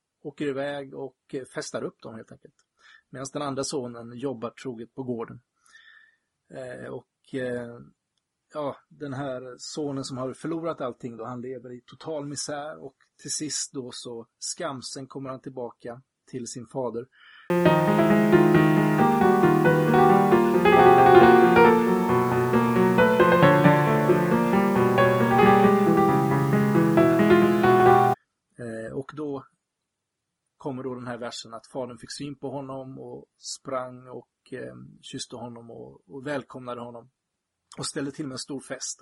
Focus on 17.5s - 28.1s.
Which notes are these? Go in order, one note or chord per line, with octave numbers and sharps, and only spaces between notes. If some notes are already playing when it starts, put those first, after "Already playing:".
Already playing: F3
D#3 D#4
G#3
E4
G#3
D#3 F4
D#3
G#3
A#3 G4
G3 F#4
D#3 F4
D#3 B4
A#3
F#4
G4
G3
A#3 F4
F3
G#4
G4
C3 F#4
G4
C3 G4
F#4
F4
A#3 F#4
F3
A#4
A#3 A4
F#3
B2
B2
A#3
F#3
A3 B4
F3 C5
C5
D3 C#5
D3 D5
A3
F3
A#3
G3
B2
B2 C#5
A#3
G4
G#4
G3 G4
G#3 G4
E3
G4
C#3
C#3
G#3
E3
B2 E4
G#3
F4
G#3
B2 F#4
F#4
B2 G4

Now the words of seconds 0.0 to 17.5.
åker iväg och eh, festar upp dem helt enkelt. Medan den andra sonen jobbar troget på gården. Eh, Och eh, ja, den här sonen som har förlorat allting då, han lever i total misär och till sist då så skamsen kommer han tillbaka till sin fader.